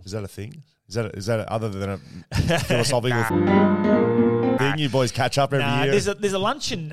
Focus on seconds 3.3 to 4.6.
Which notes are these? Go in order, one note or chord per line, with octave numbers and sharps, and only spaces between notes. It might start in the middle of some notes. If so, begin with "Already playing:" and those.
Already playing: G2 F3
G3
G#3
G#3
A#2 A#3
A#2 A#3
C4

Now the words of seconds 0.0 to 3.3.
Is that a thing? Is that is that a, other than a philosophical Nah.